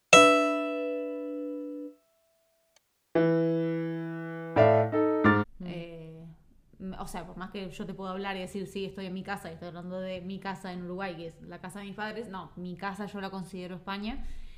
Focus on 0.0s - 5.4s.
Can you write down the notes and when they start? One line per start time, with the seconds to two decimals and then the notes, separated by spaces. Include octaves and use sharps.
0.13 D4 B4 E5
3.15 E3
4.56 A2 A4 D5 E5 F5
4.92 D#4 A4
5.24 G#2 D6 F6 A6